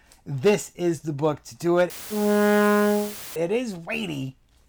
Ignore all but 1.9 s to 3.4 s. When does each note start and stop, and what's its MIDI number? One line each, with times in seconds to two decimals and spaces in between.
2.12 3.08 56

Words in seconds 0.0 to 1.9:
this is the book to do it.